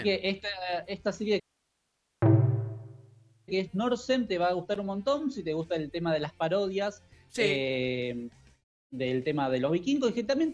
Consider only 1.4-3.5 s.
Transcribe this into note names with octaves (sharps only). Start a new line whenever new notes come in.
A2 C3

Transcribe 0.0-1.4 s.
que esta, esta serie